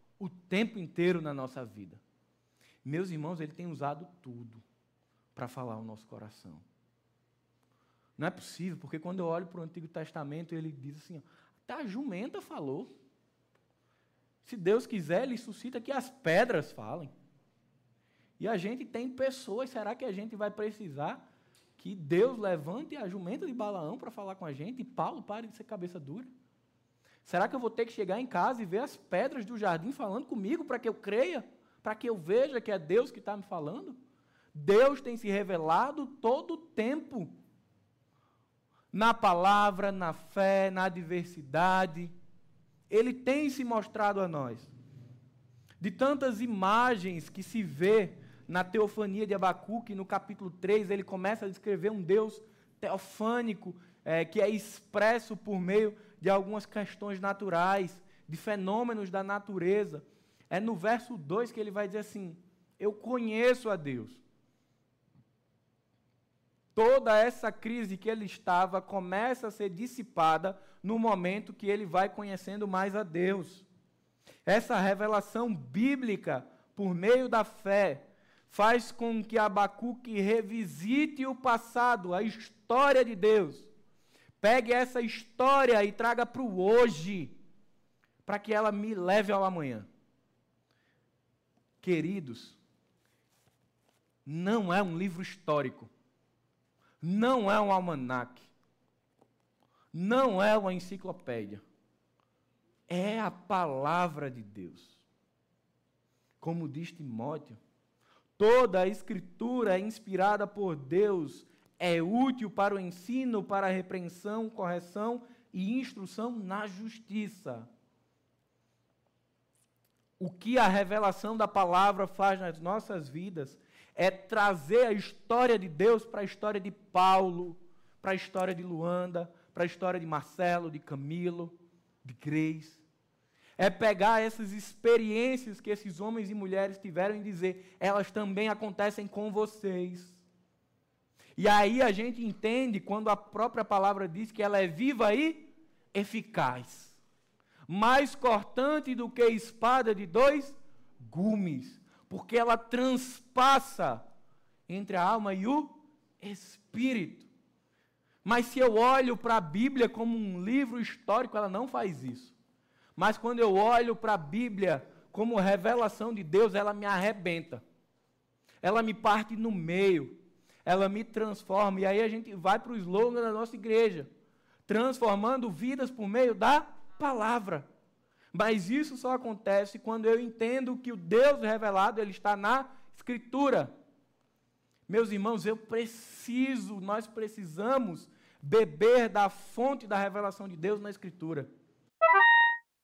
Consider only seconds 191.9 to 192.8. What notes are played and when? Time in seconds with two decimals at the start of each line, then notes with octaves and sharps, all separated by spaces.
192.02 E5
192.08 B5
192.14 G4
192.20 A#5